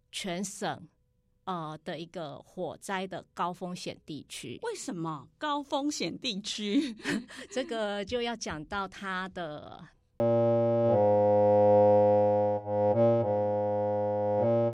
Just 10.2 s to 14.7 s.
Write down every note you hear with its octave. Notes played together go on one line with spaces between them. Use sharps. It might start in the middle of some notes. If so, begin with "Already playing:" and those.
Already playing: A#2
G#2
G#2
A#2
G#2
A#2